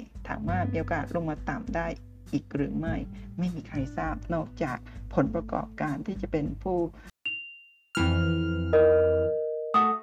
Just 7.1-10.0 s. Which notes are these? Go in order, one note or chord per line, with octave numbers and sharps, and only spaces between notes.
F7
F2 E3 F6
A#4 D#5
A3 F#4 D#6